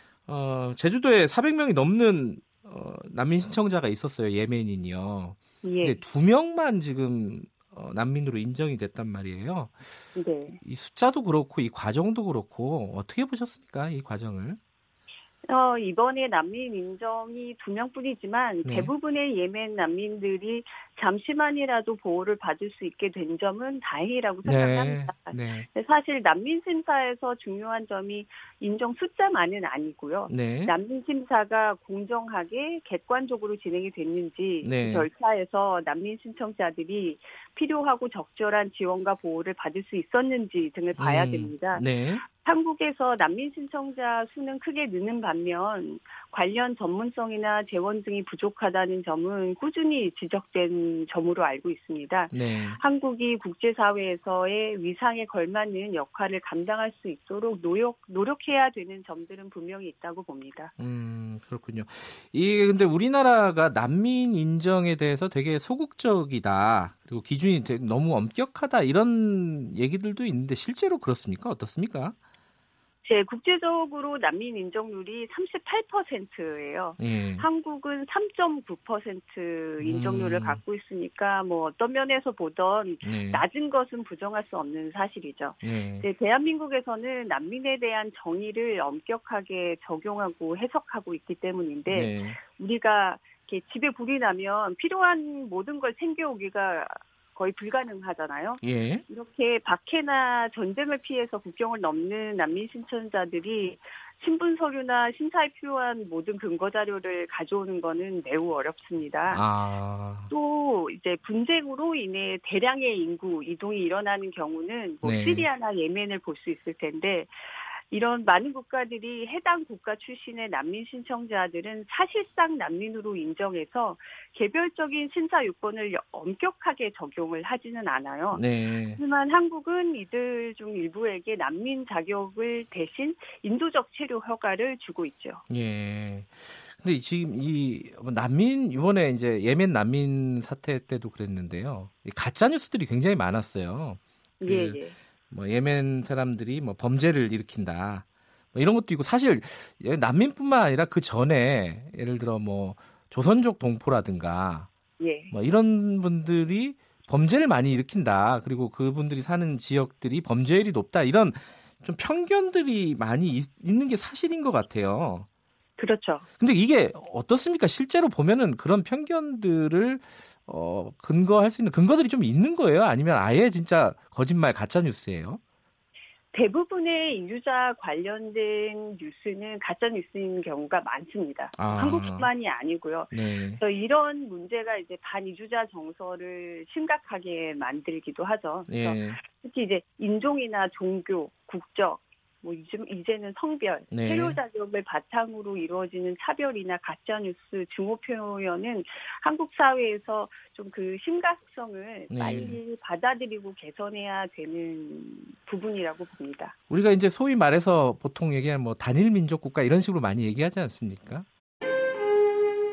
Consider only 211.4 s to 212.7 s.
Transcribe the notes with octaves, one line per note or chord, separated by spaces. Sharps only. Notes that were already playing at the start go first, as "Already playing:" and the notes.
C5
G#4